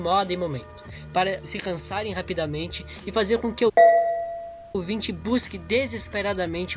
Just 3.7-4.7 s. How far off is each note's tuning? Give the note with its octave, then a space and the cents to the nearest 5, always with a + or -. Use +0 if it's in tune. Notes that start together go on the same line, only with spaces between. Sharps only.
E5 +45